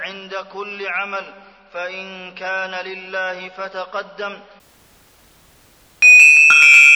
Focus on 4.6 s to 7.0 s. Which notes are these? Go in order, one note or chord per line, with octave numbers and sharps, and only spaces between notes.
D#7
E7
E7
F6
D7
E7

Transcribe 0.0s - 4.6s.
عند كل عمل فإن كان لله فتقدم